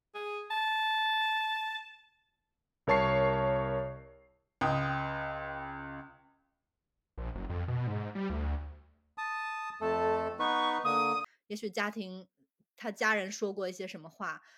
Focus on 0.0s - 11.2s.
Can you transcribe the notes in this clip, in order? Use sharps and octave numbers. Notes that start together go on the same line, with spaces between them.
G#4
A5
C2 A#4 C#5 A5 C#6 C7
C#2 G5 D#6
A#1
F#1
F2
B2
G#2
G3
D2
A5 D#6
F2 A3 A4 A5
B3 D#4 B4 C#6
D3 A#3 D#6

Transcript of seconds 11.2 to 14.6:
也许家庭他家人说过一些什么话，